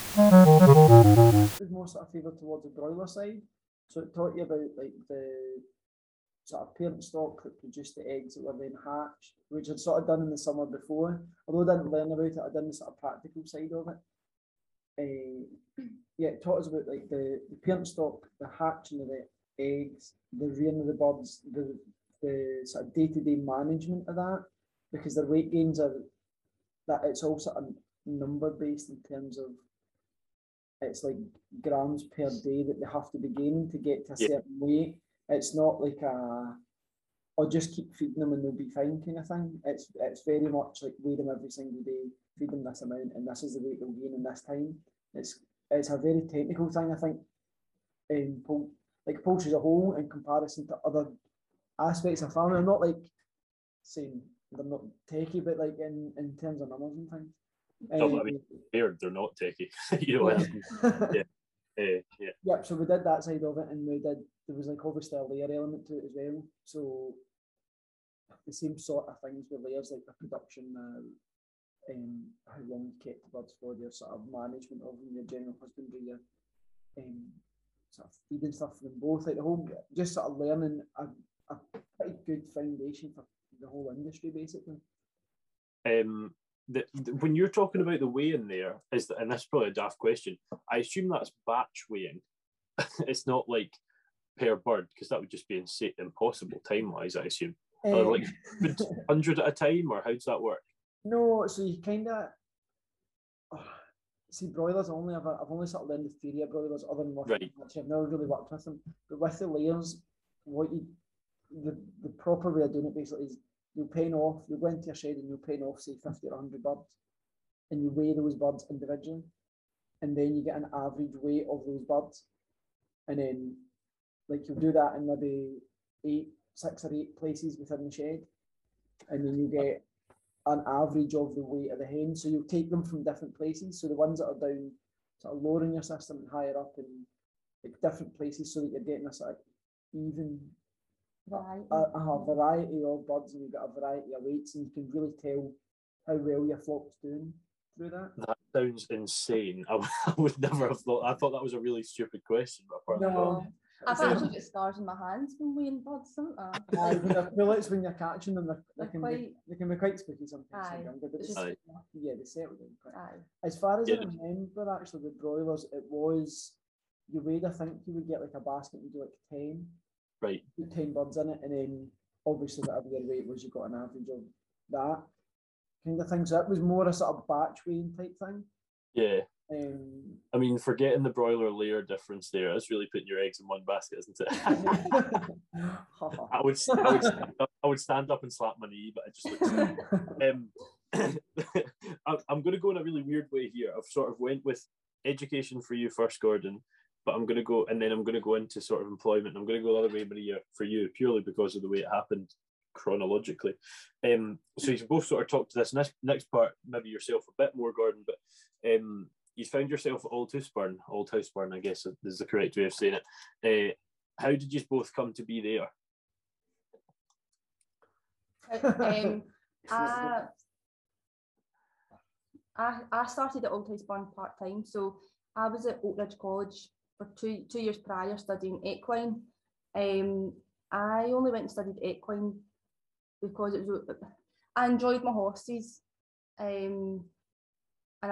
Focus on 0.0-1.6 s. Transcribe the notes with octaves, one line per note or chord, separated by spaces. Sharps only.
G#3
F#3
D#3
F#3
C#3
D#3
A#2
G#2
A#2
G#2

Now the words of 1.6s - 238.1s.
was more sort of favoured towards the broiler side. So it taught you about like the sort of parent stock that produced the eggs that were then hatched, which I'd sort of done in the summer before. Although I didn't learn about it, I'd done the sort of practical side of it. Uh, yeah, it taught us about like the, the parent stock, the hatching of the eggs, the rearing of the birds, the the sort of day to day management of that because their weight gains are that it's all sort of number based in terms of it's like grams per day that they have to be gaining to get to a Yeah. certain weight. It's not like a or just keep feeding them and they'll be fine kind of thing. It's it's very much like weigh them every single day, feed them this amount, and this is the weight they'll gain in this time. It's it's a very technical thing, I think. Um, in pol- like poultry as a whole, in comparison to other aspects of farming, I'm not like saying they're not techie, but like in, in terms of numbers and things. No, I mean, They're they're not techie. you know, yeah. yeah. Uh, yeah. Yep. So we did that side of it, and we did. There was like obviously a layer element to it as well. So the same sort of things with layers, like the production, uh, um, how long you kept the birds for, your sort of management of them, your general husbandry, your um, sort of feeding stuff for them both, like the whole, just sort of learning a, a pretty good foundation for the whole industry, basically. Um, the, the, when you're talking about the weighing there, is that, and this is probably a daft question. I assume that's batch weighing. it's not like per bird because that would just be insane, impossible time wise. I assume. Um, like hundred at a time, or how does that work? No, so you kind of oh, see broilers. Only I've, I've only sort of learned the theory of broilers, other than working right. I've never really worked with them. But with the layers, what you the the proper way of doing it basically is you'll pen off, you'll go into your shed and you'll pen off say fifty or hundred birds, and you weigh those birds individually, and then you get an average weight of those birds, and then like you'll do that in maybe eight six or eight places within the shed, and then you get an average of the weight of the hen. So you'll take them from different places. So the ones that are down sort of lower in your system and higher up in like different places, so that you're getting a sort of even Variety. a, a variety of birds, and you've got a variety of weights, and you can really tell how well your flock's doing through that. That sounds insane. I, I would never have thought. I thought that was a really stupid question. But apart from No. I've actually got scars in my hands from weighing birds, haven't I? Aye, when they're pullets when you're catching them, they're, they They're can quite- be they can be quite spooky sometimes. Aye. when younger, but It's they- just- Aye. yeah, they settle down quick. Aye. As far as I remember, actually, with broilers, it was you weighed. I think you would get like a basket, and do like ten, right, put ten birds in it, and then obviously whatever your weight was, you got an average of that kind of thing. So it was more a sort of batch weighing type thing. yeah. Um, I mean, forgetting the broiler layer difference there, that's really putting your eggs in one basket, isn't it? I would, I would, stand up, I would stand up and slap my knee, but I just looked. um, I'm going to go in a really weird way here. I've sort of went with education for you first, Gordon, but I'm going to go and then I'm going to go into sort of employment. I'm going to go the other way, Maria, for you purely because of the way it happened chronologically. Um, so you both sort of talked to this next next part, maybe yourself a bit more, Gordon, but um, you found yourself at Auldhouseburn. Old Houseburn, I guess is the correct way of saying it. Uh, how did you both come to be there? um, I, I, I started at Auldhouseburn part time, so I was at Oatridge College for two two years prior studying equine. Um, I only went and studied equine because it was I enjoyed my horses, um, and